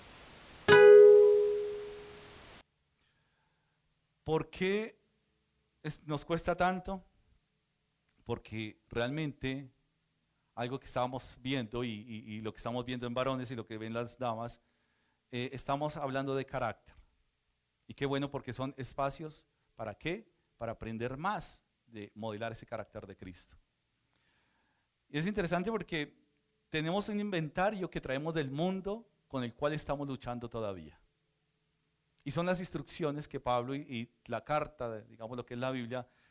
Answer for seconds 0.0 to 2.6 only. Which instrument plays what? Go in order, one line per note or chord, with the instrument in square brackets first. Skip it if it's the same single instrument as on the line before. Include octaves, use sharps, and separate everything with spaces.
[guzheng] G#4 B4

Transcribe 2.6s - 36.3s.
¿Por qué nos cuesta tanto? Porque realmente algo que estábamos viendo y, lo que estamos viendo en varones y lo que ven las damas, eh, estamos hablando de carácter. Y qué bueno porque son espacios, ¿para qué? Para aprender más de modelar ese carácter de Cristo. Y es interesante porque tenemos un inventario que traemos del mundo con el cual estamos luchando todavía. Y son las instrucciones que Pablo y, la carta, digamos lo que es la Biblia,